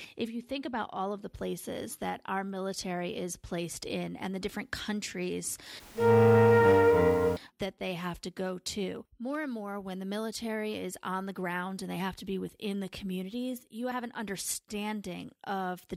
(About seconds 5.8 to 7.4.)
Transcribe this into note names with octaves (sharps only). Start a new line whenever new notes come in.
A2 A#4
G2
F2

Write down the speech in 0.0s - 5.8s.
if you think about all of the places that our military is placed in and the different countries